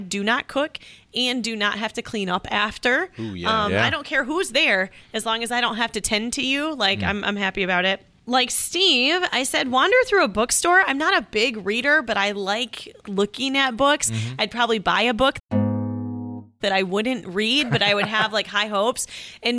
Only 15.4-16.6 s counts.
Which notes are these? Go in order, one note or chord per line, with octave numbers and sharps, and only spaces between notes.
G#2 B3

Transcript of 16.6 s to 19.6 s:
that I wouldn't read, but I would have like high hopes and